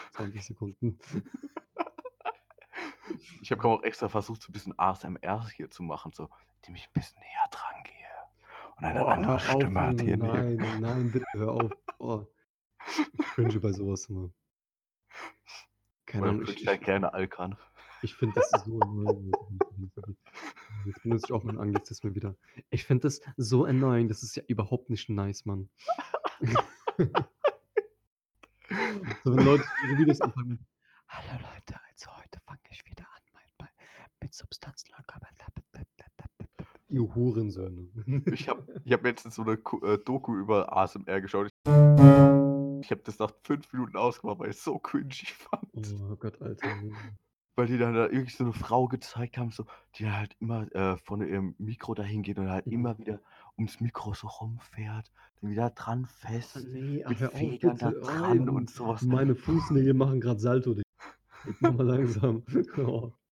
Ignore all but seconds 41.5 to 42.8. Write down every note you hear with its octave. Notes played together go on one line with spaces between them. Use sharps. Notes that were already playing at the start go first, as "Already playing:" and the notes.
D3
C#3